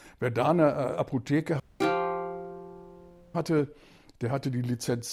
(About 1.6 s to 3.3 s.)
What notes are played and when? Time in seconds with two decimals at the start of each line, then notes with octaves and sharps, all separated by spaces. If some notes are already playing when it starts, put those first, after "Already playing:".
1.80 F3 F4 G4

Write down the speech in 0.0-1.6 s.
wer da eine äh, Apotheke